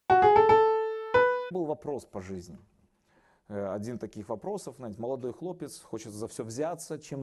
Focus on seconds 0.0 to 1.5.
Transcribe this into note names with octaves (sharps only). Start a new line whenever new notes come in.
F#4
G#4
A4
A4
B4